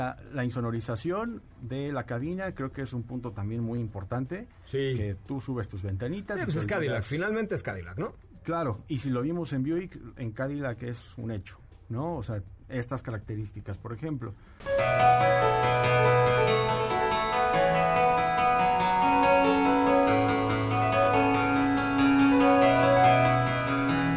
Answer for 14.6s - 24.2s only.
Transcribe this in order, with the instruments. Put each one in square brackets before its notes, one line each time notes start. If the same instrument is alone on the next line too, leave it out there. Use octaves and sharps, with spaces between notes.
[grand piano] C#5
[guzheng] B2 [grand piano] E5
[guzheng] B3 [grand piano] F#5
[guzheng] E4 [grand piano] C#5
[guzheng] E4 [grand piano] A4
[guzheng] B2 [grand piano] B4
[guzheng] B2 [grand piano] B4
[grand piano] A4
[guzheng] E4 [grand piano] B4
[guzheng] B2
[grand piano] A4
[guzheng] A3
[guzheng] A3 [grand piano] B4
[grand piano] A4
[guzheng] E4 [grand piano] F#4
[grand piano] A4
[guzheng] A3
[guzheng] B3 [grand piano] B4
[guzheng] E3 [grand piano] C#5
[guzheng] B3 [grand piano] E5
[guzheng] B3 [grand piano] B4
[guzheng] E4
B3
F#3
F#3
C#4
[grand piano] B4
[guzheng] C#4 [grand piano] C#5
[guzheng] F#3 [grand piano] A4
[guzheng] E4 [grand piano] B4
[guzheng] B3 [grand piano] C#5
[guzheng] A2
A2
A2
B3
[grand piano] E5
[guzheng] B3 [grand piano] C#5
[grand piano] B4
[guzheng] C#4 [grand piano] A4
[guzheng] C#3
E4
C#4
C#3
C#4
[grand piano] B4
[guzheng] B3 [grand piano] C#5
[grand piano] C#5
[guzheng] B2 [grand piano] E5
[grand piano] B4
[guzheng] E4 [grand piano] C#5
[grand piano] F#5
[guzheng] B2 [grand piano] E5
[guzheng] E4
B2
C#3
E3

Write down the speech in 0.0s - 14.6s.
La, la, insonorización de la cabina creo que es un punto también muy importante. Sí. Que tú subes tus ventanitas. pues es Cadillac, finalmente es Cadillac, ¿no? Claro, y si lo vimos en Buick, en Cadillac es un hecho, ¿no? O sea, estas características, por ejemplo.